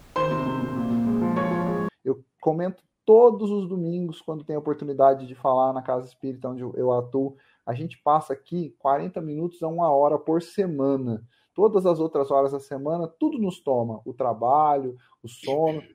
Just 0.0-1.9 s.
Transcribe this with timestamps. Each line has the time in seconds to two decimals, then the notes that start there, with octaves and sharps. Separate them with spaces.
0.16 D#3 C5 C6
0.31 C3
0.46 C3
0.61 C3
0.76 A#2
0.91 A#2
1.06 G#3
1.21 F3
1.36 F3 C#5 C#6
1.51 F3
1.66 G#3